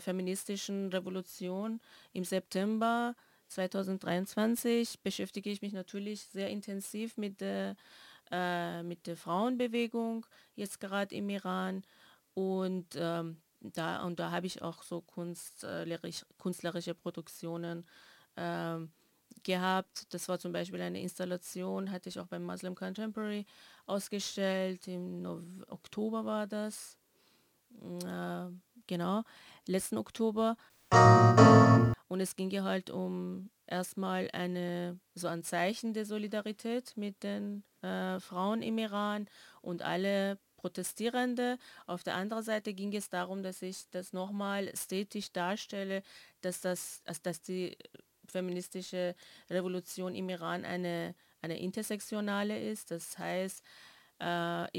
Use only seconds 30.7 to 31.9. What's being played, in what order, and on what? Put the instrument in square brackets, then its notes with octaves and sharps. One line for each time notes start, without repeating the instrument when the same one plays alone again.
[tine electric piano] A#2 [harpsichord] F#3 A#3 D#4
[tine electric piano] A2
A#2
[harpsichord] F2 D#3 A3 C#4
[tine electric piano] A#2